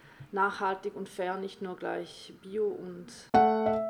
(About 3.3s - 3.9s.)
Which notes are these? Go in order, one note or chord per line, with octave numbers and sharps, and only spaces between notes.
A3 F#5
E5